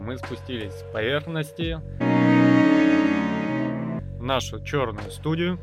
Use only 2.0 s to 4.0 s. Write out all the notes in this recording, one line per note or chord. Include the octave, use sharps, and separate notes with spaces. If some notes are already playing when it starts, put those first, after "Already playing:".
Already playing: B2 F#3 A#3 C#4 D#4
F2 D3 F#3 A3
D2 C3 E3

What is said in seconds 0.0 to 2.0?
Мы спустились с поверхности